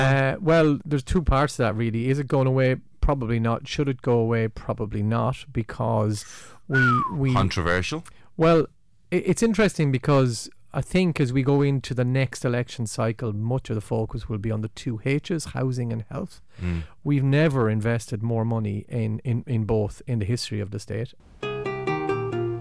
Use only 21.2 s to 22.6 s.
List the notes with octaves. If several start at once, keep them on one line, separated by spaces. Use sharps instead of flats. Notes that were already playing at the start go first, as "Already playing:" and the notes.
C2 G#4
C2 G4
D#3 G4
A#2 G4
A#2 F4